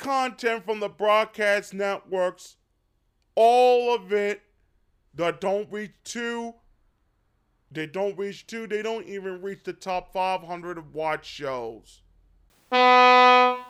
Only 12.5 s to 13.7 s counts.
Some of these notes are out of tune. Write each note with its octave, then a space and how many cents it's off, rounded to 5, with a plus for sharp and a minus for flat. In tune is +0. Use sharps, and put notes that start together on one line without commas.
B3 +20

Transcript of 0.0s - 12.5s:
content from the broadcast networks, all of it that don't reach two, they don't reach two, they don't even reach the top 500 of watch shows.